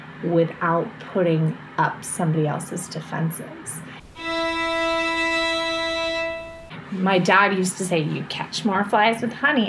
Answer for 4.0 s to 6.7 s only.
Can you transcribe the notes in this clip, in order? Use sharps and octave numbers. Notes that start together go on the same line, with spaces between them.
E4 E5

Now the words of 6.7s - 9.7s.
my dad used to say you catch more flies with honey.